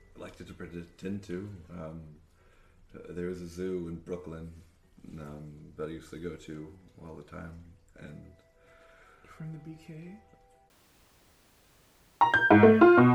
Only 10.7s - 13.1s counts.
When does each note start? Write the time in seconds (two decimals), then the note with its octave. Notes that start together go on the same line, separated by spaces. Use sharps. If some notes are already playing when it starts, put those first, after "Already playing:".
12.21 A#5
12.34 G6
12.51 G#2
12.63 A3
12.81 F4
12.97 B2